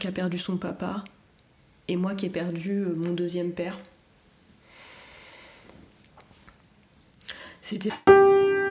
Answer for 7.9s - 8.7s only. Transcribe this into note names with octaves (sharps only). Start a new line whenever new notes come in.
G4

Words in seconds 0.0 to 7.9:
qui a perdu son papa et moi qui ai perdu mon deuxième père. C'était